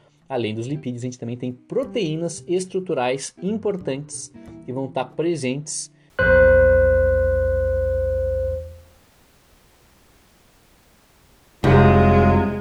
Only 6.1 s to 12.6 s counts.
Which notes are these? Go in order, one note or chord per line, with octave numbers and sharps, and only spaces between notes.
A#1 E2 C5 F#6
F1 C2 F#3 G#3 F4